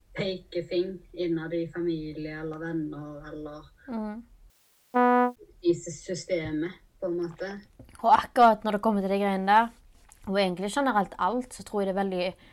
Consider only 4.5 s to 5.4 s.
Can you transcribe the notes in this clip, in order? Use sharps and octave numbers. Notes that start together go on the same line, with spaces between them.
B3